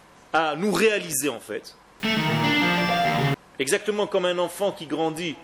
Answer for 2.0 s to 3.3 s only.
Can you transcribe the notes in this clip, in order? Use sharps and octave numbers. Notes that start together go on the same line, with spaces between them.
A3
D#3
A#2
D4
F3
D5
F5
D#2
C#3